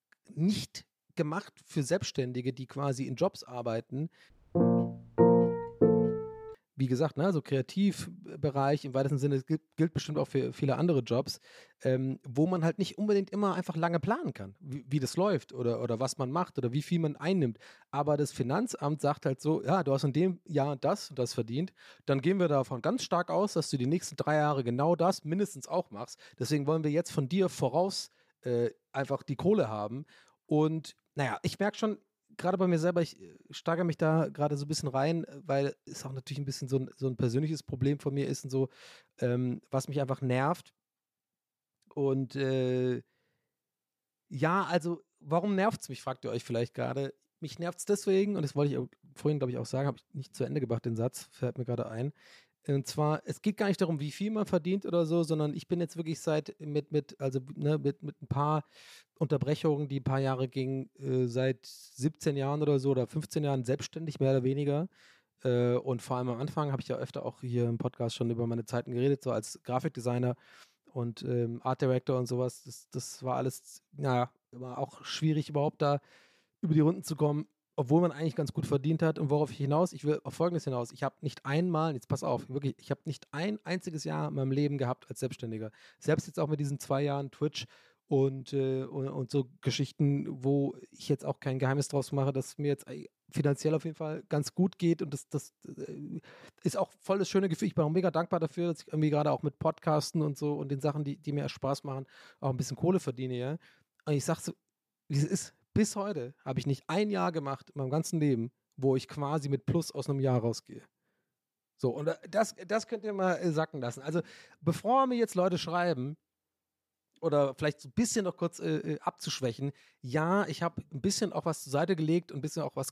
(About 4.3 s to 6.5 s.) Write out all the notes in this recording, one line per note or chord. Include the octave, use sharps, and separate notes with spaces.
F3
A#2
A#2 F3 A#4
A#2 F3 A4